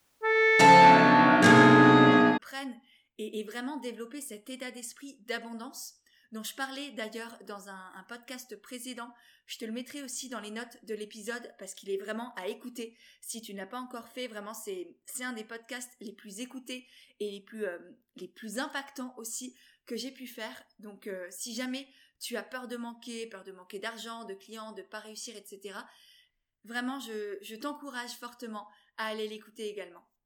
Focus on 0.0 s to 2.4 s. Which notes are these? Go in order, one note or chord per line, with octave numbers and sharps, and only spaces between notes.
A4
C#3 F3 E5 A5
B2 F#3 D4
C3 A#3 D4 G#4 A4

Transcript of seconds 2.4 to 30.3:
prenne et vraiment développer cet état d'esprit d'abondance dont je parlais d'ailleurs dans un, podcast précédent. Je te le mettrai aussi dans les notes de l'épisode parce qu'il est vraiment à écouter. Si tu n'as pas encore fait, vraiment c'est un des podcasts les plus écoutés et les plus euh, les plus impactants aussi que j'ai pu faire. Donc euh, si jamais tu as peur de manquer, peur de manquer d'argent, de clients, de pas réussir, etc. Vraiment, je, je t'encourage fortement à aller l'écouter également.